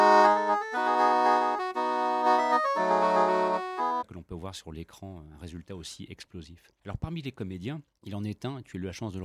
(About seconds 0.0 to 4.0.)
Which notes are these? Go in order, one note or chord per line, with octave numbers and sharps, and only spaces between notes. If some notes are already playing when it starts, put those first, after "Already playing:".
Already playing: G#3 D#4 F#4
G#4
A4
G#4
A4
B3 D#4 F#4 B4
G#4
G#4
G#4
G#4
F#4
B3 D#4 F#4
F#4
E5
D#5
C#5
F#3 A3 D#4 A4
G#4
F#4
G#4
F#4
F#4
B3 E4 G#4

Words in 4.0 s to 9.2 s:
que l'on peut voir sur l'écran, un résultat aussi explosif. Alors parmi les comédiens, il en est un, tu as eu la chance de le